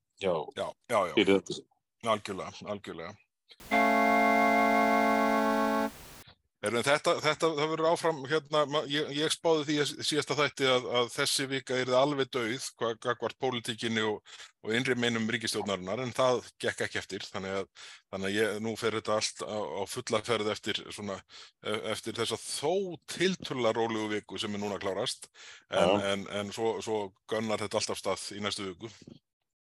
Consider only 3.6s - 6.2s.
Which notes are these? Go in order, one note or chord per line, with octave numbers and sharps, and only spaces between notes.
A3 C#4 F5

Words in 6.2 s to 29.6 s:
þetta, þetta, það verður áfram, hérna, ég, ég spáði því síðasta þætti að, að þessi vika er alveg dauð, gagvart pólitíkinni og, og innri meinum ríkistjórnarinnar, en það gekk ekki eftir, þannig að, þannig að ég, nú fer þetta allt á, á fulla ferð eftir, svona, e- eftir þessa þó tiltölla rólegu viku sem er núna klárast, en, Já. en, en svo, svo gunnar þetta allt af stað í næstu viku.